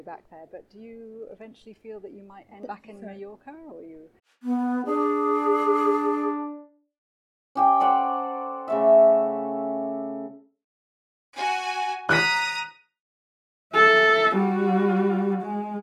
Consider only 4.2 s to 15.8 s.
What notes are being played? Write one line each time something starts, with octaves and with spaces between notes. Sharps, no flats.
B3
D4 G#4
C#4 G4 G5
A4 C5 D5 F#5
C#3 A3 E5
F#4 G#5
A#5 D#6 F#6 B6
A4 E5
G3 F#4
G#3